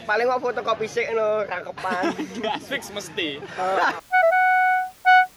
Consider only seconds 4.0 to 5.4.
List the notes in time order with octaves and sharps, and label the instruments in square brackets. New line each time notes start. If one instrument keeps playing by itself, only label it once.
[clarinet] F#5
E5
F#5
F#5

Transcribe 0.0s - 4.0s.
Paling kok foto kopi sik ngono rakepan. Fix mesti.